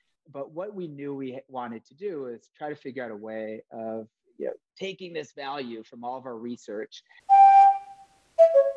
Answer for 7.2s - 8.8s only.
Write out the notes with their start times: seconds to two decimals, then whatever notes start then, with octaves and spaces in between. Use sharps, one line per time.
7.30 G5
8.39 E5
8.54 C#5